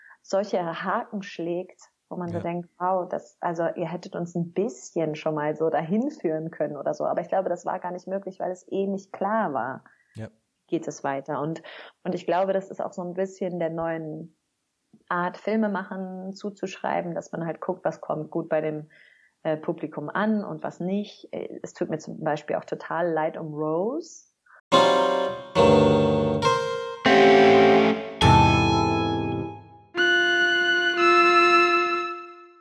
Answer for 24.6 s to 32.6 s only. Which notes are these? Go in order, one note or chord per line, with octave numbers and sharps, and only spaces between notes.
F#3 G3 C4 D#4 F4
D2 G2 D#3 F#3
A#4 C5
A3 C4 C#4 G4 F5 F#5
E2 G#2 C3 E4 A4 G#5
F4 F#6
F4 E6